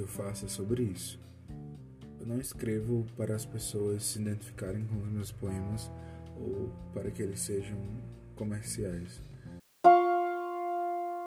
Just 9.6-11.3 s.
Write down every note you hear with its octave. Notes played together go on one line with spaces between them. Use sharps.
F4 F5 C#6